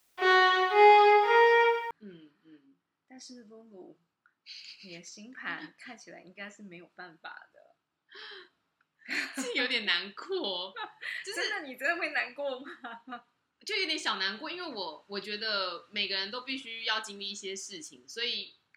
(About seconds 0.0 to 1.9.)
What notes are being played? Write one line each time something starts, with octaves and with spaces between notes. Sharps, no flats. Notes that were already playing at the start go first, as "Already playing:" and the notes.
F#4
G#4
A#4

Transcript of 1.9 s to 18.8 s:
嗯嗯，但是露露，你的星盘看起来应该是没有办法的。是有点难过，就是真的，你真的会难过吗？就有点小难过，因为我我觉得每个人都必须要经历一些事情，所以